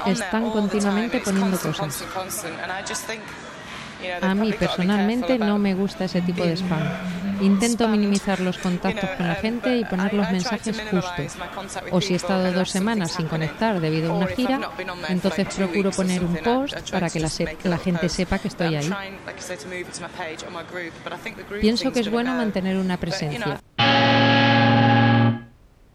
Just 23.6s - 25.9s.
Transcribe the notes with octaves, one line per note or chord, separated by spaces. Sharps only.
A#2 C#4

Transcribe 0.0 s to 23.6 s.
están continuamente poniendo cosas. A mí personalmente no me gusta ese tipo de spam. Intento minimizar los contactos con la gente y poner los mensajes justos. O si he estado dos semanas sin conectar debido a una gira, entonces procuro poner un post para que la, la gente sepa que estoy ahí. Pienso que es bueno mantener una presencia